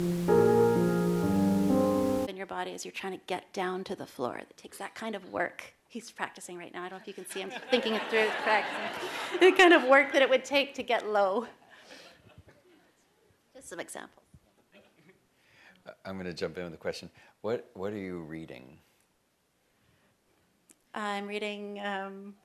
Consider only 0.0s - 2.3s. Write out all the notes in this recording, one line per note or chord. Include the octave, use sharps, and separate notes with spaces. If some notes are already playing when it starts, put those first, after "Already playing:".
Already playing: F3
A#2 G#4 A#4
F3
G2
C4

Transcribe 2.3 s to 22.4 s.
in your body as you're trying to get down to the floor. It takes that kind of work. He's practicing right now. I don't know if you can see him thinking it through practicing the kind of work that it would take to get low. Just some examples. I'm going to jump in with a question. What what are you reading? I'm reading um,